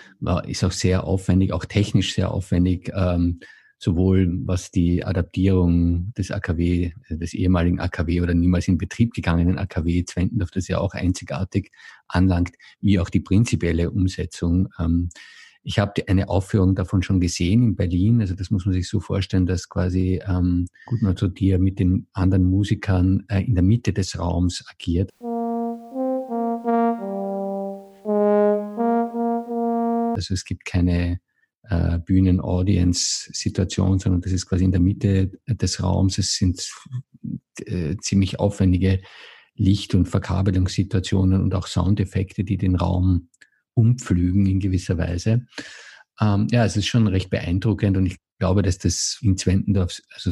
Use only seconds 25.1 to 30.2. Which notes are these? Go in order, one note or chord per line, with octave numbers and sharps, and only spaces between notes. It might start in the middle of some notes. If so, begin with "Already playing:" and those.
A#3
C4
A#3
A#3
G3
G#3
A#3
A#3
A#3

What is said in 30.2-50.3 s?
Also es gibt keine äh, Bühnen-Audience-Situation, sondern das ist quasi in der Mitte des Raums. Es sind äh, ziemlich aufwendige Licht- und Verkabelungssituationen und auch Soundeffekte, die den Raum umpflügen in gewisser Weise. Ähm, ja, es ist schon recht beeindruckend und ich glaube, dass das in Zwentendorf also